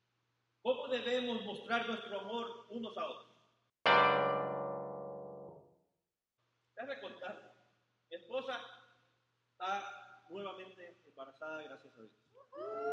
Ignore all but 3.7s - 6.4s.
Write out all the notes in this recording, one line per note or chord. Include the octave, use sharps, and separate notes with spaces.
C#2 F#2 G3 C4 D4 D5